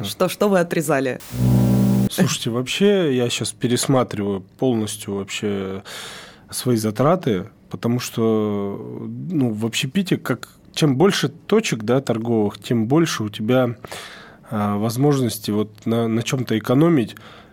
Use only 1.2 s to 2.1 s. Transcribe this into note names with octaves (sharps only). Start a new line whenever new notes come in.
B1 G3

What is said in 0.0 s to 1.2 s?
Да, что, что вы отрезали?